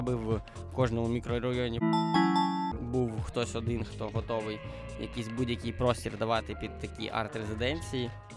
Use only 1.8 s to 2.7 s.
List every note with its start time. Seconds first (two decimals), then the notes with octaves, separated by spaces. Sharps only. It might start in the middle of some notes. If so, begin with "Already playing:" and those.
Already playing: E3 A3 E4
1.93 A5
2.14 F#3 C#4 E4 G#5
2.36 A5